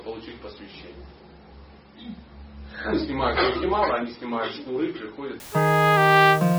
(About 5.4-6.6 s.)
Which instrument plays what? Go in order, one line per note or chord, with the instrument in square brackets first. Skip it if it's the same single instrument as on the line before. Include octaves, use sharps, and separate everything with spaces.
[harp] D#3 [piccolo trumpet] G#4
[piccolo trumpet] G4
[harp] F3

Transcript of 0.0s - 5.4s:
получить посвящение. Они снимают максималы, они снимают шнуры, приходят